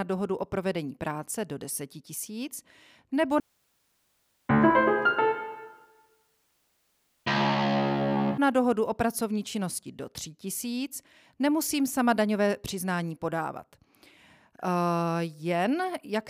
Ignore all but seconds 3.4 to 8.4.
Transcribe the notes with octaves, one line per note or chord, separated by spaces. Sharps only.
D2
E4
C5
G#4
F6
A4
C#2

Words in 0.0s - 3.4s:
dohodu o provedení práce do 10 tisíc nebo